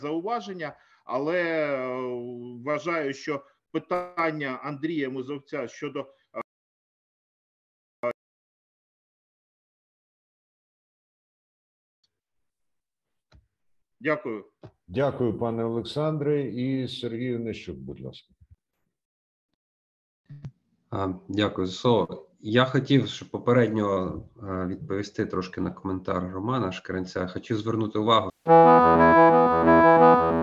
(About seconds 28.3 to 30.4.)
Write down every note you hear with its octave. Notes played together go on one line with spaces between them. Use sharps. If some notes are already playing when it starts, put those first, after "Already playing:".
E3
B3
E2
E4
E3
B3
E2
E4
E3
B3
E2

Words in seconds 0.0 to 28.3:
зауваження, але вважаю, що питання Андрія Музовця щодо Дякую. Дякую, пане Олександре. І Сергію Нещук, будь ласка. Дякую за слово. Я хотів щоб попередньо відповісти трошки на коментар Романа Шкаренця. Хочу звернути увагу,